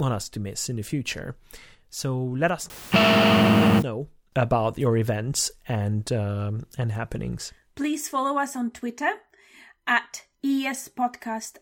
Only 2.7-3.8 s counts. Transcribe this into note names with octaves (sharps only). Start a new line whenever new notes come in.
F#2 A2 G#3 A#4 E5